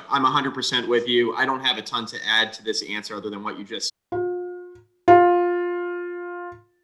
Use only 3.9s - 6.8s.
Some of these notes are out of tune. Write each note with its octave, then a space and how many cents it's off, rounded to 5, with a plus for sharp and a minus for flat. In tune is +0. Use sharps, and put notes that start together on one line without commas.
F4 +35
F4 +10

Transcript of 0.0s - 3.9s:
I'm 100% with you. I don't have a ton to add to this answer other than what you just